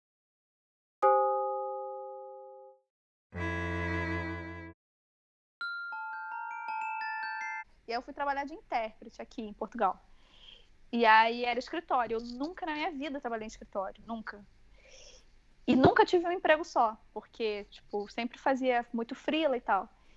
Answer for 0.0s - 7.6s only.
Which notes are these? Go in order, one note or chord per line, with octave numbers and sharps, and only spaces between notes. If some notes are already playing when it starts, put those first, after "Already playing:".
G4 C5 G#5 D#6
F2 E4
F6
A5
G6
A#5
D7
A5
E7
A6
G6
C7